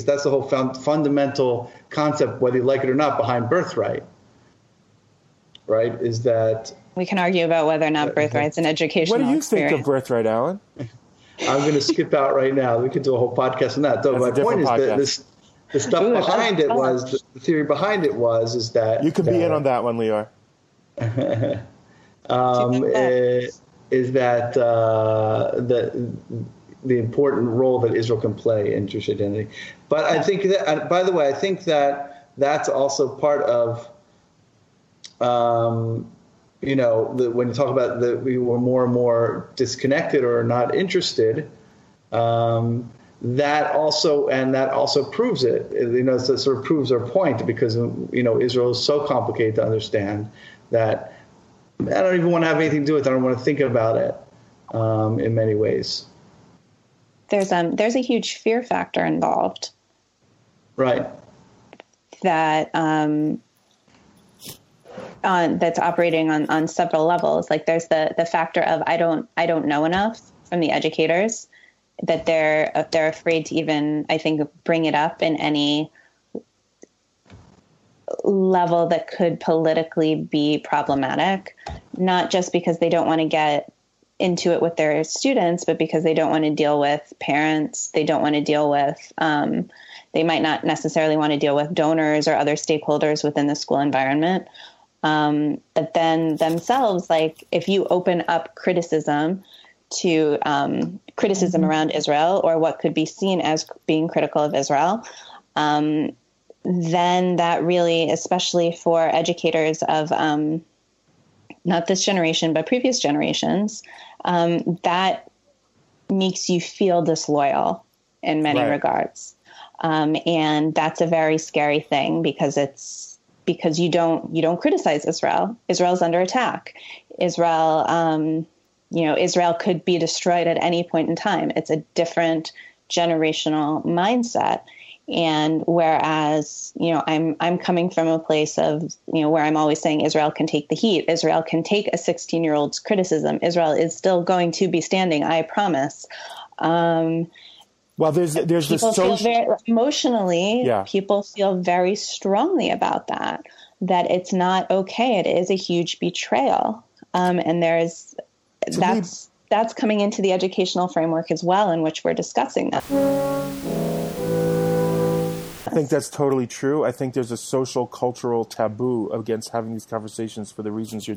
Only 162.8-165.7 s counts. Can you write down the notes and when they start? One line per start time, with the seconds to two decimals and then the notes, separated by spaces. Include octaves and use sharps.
162.90 D3 G3 C#4
163.64 E3 G3 G#3 A#3 C#4
164.17 A1 E3 G4 B4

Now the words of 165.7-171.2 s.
I think that's totally true. I think there's a social cultural taboo against having these conversations for the reasons you're